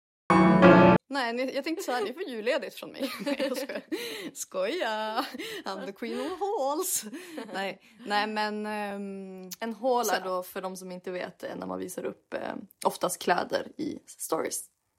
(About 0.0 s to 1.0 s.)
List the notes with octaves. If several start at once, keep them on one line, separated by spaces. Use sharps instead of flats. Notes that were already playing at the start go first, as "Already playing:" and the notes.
D#2 E3 F#3 E4 F#4 C#6
F#3 A3 E4
B1 E2 D#3 F3 C#4 C5 D6
A4 D5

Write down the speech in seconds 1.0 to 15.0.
Nej, jag tänkte så här, ni får julledigt från mig. Nej, jag skojar. Skoja! I'm the queen of halls. Nej, nej men... ehm, En haul Så- är då för de som inte vet eh, när man visar upp eh, oftast kläder i stories.